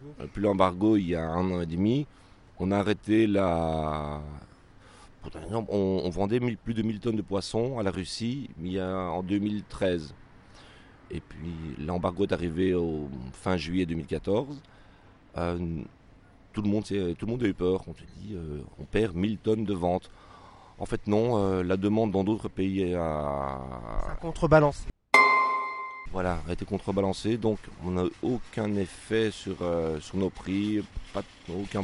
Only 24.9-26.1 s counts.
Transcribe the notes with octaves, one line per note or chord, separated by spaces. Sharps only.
C6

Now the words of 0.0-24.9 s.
l'embargo il y a un an et demi, on a arrêté la, on, vendait plus de 1000 tonnes de poissons à la Russie en 2013. Et puis l'embargo est arrivé au fin juillet 2014. Euh, tout, le monde, tout le monde a eu peur. On se dit, euh, on perd 1000 tonnes de vente. En fait, non. Euh, la demande dans d'autres pays a, contrebalancé.